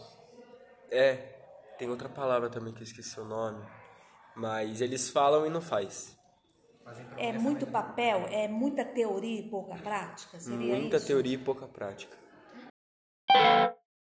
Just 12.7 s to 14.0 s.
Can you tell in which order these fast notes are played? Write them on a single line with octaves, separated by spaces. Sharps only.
G5 B4 A4 F5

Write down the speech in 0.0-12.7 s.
É, tem outra palavra também que eu esqueci o nome. Mas eles falam e não faz. Fazem É muito papel, é muita teoria e pouca prática? Seria Muita isso? teoria e pouca prática.